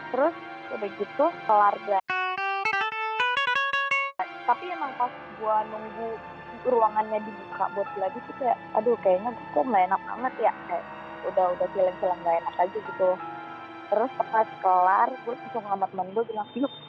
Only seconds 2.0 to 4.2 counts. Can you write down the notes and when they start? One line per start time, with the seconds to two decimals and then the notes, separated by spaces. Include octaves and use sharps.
2.10 F#4
2.38 G4
2.65 A4
2.73 G4
2.81 A4
2.92 A4
3.20 B4
3.37 C#5
3.47 B4
3.55 C#5
3.73 C#5
3.91 C#5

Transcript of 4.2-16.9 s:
tapi emang pas gue nunggu ruangannya dibuka buat gladi tuh kayak aduh kayaknya kok nggak enak banget ya. Kayak udah udah feeling feeling nggak enak aja gitu terus pas kelar gue langsung sama temen gue bilang yuk